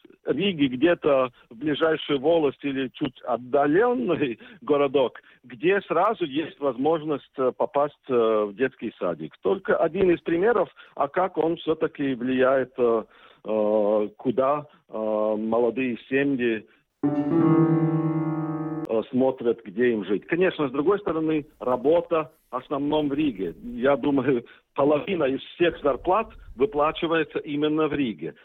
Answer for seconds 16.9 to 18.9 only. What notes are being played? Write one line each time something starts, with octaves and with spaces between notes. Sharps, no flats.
D3
E3
D#3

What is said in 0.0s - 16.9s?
Риги где-то в ближайшую волость или чуть отдаленный городок, где сразу есть возможность э, попасть э, в детский садик. Только один из примеров, а как он все-таки влияет, э, куда молодые семьи